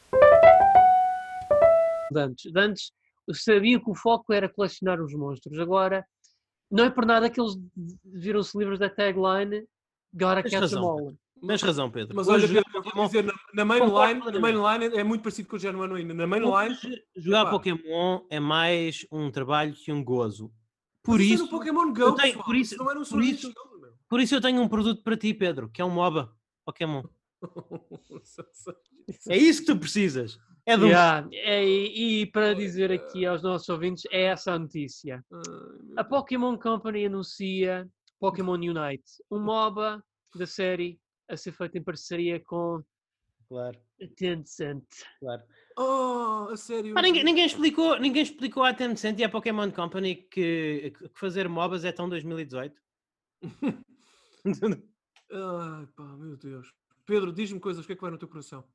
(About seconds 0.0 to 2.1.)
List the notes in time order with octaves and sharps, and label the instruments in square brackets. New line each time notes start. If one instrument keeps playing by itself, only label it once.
[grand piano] C5
D5
E5
E5
F#5
G5
F#5
D5
E5